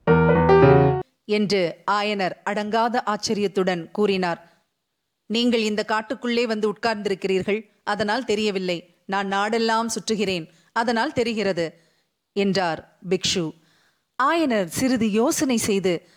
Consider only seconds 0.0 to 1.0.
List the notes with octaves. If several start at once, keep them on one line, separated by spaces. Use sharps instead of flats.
E2 A#4
B4
E2
G4
C#3
F#4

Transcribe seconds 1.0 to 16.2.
என்று ஆயனர் அடங்காத ஆச்சரியத்துடன் கூறினார். நீங்கள் இந்த காட்டுக்குள்ளே வந்து உட்கார்ந்திருக்கிறீர்கள் அதனால் தெரியவில்லை. நான் நாடெல்லாம் சுற்றுகிறேன் அதனால் தெரிகிறது என்றார் பிக்ஷு. ஆயனர் சிறிது யோசனை செய்து